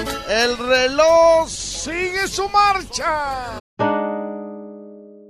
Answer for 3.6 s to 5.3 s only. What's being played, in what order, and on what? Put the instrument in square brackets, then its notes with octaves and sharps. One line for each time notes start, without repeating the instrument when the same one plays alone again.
[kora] G#3 D4 D#4 F#5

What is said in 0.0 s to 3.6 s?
El reloj sigue su marcha.